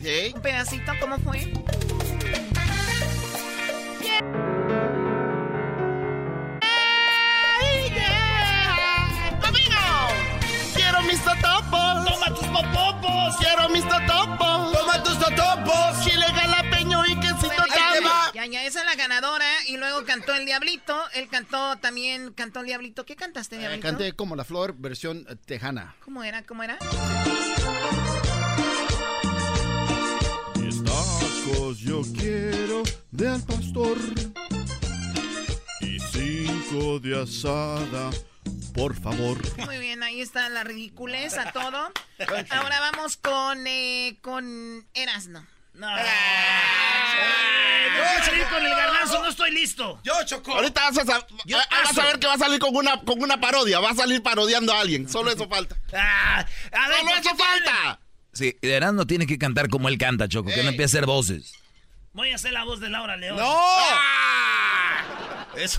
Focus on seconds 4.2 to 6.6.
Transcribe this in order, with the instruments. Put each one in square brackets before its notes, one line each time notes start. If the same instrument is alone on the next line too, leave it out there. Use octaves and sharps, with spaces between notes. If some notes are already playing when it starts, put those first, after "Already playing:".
Already playing: [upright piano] C#2 C#3 C#4
E3 A3
F#3
C#2 F#3
A3
C#3 B3
F#3
C#2 A3
B3
E3
C#2
C#3 F#4
C#2
E3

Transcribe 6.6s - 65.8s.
¡Amigo! Quiero mis totopos. ¡Toma tus popopos! Quiero mis totopos. ¡Toma tus totopos! Chile jalapeño y también. ya, ya, esa es la ganadora y luego cantó El Diablito, él cantó también, cantó El Diablito. ¿Qué cantaste, Eh, Diablito? canté como la flor, versión eh, tejana. ¿Cómo era? ¿Cómo era? Mis tacos yo quiero de al pastor y cinco de asada, por favor. Muy bien, ahí está la ridiculez a todo. Ahora vamos con, eh, con Erasno. No. No voy a salir con el garbanzo, no estoy listo. Yo, Choco. Ahorita vas a, Yo ah, vas paso. a ver que va a salir con una, con una parodia. Va a salir parodiando a alguien. Solo eso falta. Ah, a ver, ¡Solo ¿por eso falta! Sí, Erasmo tiene que cantar como él canta, Choco, que no empiece a hacer voces. Voy a hacer la voz de Laura León. ¡No! Es